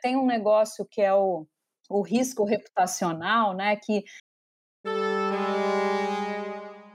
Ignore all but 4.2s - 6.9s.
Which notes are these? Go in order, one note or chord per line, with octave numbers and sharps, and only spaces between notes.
G3 A4
G#3